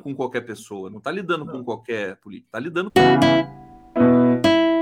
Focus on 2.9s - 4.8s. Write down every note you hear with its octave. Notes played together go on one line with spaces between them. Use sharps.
C#3 E3 B3 F#4
E4
B2 B3 E4
E4